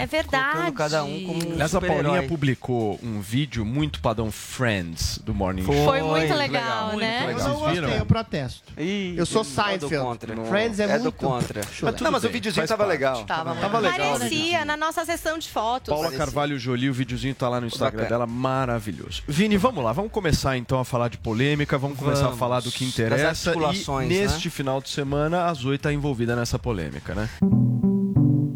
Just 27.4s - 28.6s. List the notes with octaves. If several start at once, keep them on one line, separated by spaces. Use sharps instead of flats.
G3
B2 G#3
G3
B2 D3